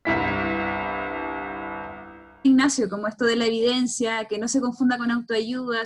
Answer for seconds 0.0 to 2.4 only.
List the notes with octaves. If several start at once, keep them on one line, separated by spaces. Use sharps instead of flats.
G1 C2 E4 B6